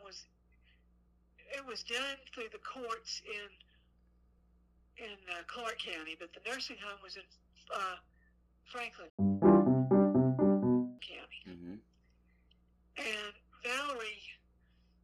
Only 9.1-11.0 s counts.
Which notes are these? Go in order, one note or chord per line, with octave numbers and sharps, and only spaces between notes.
G2
E3 G3 D4 F4
C3
G3 D4
C3
G3 D4
B2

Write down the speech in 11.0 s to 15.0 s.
County. Mm-hmm. And Valerie,